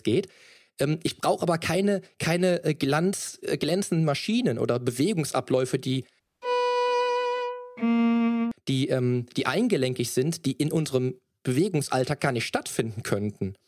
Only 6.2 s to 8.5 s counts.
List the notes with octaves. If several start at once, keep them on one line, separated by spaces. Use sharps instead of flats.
B4
A#3